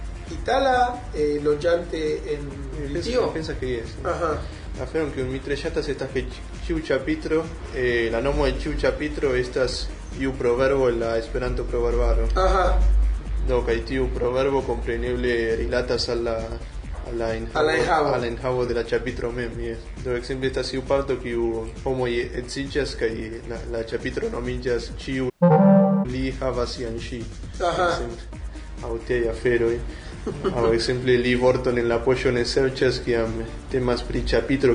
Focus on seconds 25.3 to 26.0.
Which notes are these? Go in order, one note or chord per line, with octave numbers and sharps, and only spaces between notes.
F3
D#3
G3